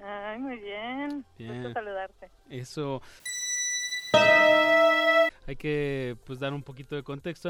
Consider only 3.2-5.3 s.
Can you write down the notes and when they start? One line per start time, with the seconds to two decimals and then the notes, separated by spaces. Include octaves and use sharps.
3.25 B6
4.14 D#4 E5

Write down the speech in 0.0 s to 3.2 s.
Ay, muy bien. Bien. Gusto saludarte. Eso